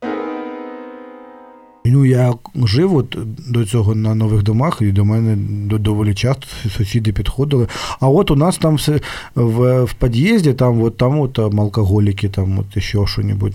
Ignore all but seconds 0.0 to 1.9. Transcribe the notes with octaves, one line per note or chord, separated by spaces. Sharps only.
B3 C4 D#4 G#4 A#4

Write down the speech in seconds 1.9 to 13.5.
Ну я жив от до цього на нових домах, і до мене доволі часто сусіди підходили. А от у нас там все в в під'їзді, там от там от алкоголіки, там от ще що-небудь.